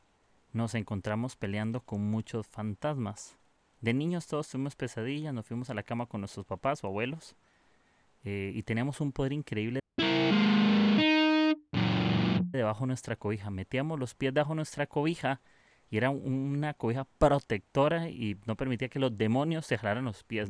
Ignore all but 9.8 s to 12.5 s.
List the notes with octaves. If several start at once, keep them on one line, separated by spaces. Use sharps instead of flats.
E4 A#4
G#3 A#3
D#4
F#2 A#2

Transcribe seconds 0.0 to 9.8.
nos encontramos peleando con muchos fantasmas. De niños todos tuvimos pesadillas, nos fuimos a la cama con nuestros papás o abuelos eh, y teníamos un poder increíble